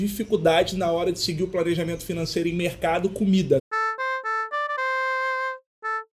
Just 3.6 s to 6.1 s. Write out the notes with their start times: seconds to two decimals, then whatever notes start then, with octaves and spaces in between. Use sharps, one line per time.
3.72 A4
3.98 C5
4.25 A4
4.52 D5
4.68 D5
4.78 C5
5.84 A4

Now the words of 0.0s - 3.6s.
dificuldade na hora de seguir o planejamento financeiro em mercado comida,